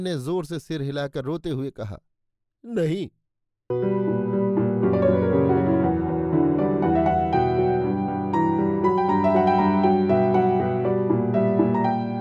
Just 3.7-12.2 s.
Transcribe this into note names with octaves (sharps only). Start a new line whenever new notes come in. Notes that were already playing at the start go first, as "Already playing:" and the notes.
Already playing: B2 B4
G3
A#2
G3
A#2
F#2 G4
D5
C#5
F#2 B4
A#4
C#3 G4
F#4
F#3
E4
E2
E2
D3 E4
G3 D5
E2 F#5
E5
E2 F#5
B2 G5
F#3
G2
G2
E3 A#5
G3
F#3 B5
G5
G2 A#5
E5
F#3 F#5
G5
G2 A#5
F#3 G5
B2 E5
F#3 F#5
B2
G3 D5
A#2
G3 E5
A#2
A#5
G3 G5